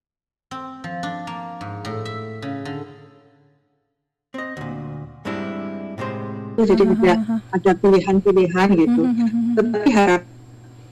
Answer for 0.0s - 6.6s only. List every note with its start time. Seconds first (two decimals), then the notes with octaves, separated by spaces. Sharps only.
0.51 C4
0.84 F3
1.03 D4
1.27 A#3
1.61 G#2
1.85 A2
2.05 E5
2.42 C#3
2.65 D3
4.34 C4 D#5
4.57 D2 A#2
5.25 G2 G3 G#3 C4 D4 E4
5.98 A2 C3 G#3 C5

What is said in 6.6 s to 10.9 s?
Jadi uh, ada ada pilihan-pilihan gitu. Uh, uh, Tetapi harap